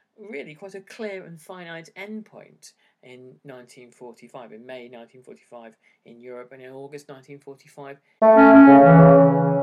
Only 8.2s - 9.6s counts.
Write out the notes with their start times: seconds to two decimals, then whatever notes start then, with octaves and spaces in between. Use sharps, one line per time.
8.22 A3
8.36 C#4
8.51 C#4
8.66 C#3
8.82 E3
8.97 C#3